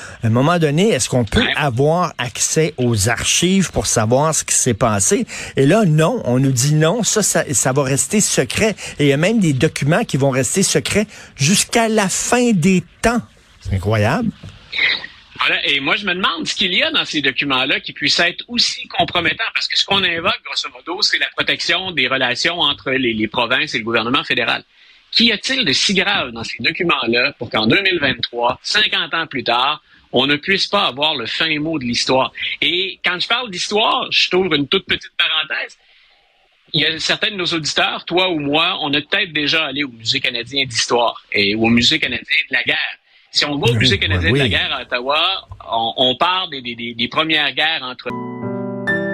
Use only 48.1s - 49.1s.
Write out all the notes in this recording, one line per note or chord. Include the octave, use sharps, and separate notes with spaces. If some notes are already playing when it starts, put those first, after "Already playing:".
Already playing: B2 F#3 A3 B5
B2 G3
E3 G3 A6